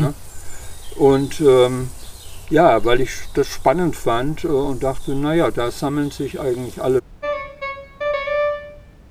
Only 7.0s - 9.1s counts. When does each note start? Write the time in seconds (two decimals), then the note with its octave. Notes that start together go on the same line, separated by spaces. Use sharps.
7.23 D5
7.33 C#5
7.62 C#5
8.01 D5
8.14 C#5
8.26 D5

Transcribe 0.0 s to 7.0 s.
Ne? Und ähm, ja, weil ich das spannend fand äh, und dachte, naja, da sammeln sich eigentlich alle